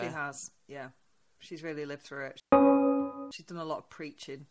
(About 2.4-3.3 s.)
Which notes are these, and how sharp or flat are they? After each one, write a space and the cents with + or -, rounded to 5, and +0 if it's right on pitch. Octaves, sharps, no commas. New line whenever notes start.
C#4 +0 B4 +20 D#6 +0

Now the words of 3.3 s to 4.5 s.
She's done a lot of preaching.